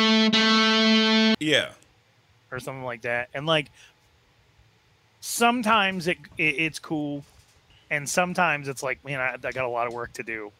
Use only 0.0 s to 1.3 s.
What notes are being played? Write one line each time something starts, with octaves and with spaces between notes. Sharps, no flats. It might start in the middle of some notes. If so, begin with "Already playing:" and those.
Already playing: A3
A3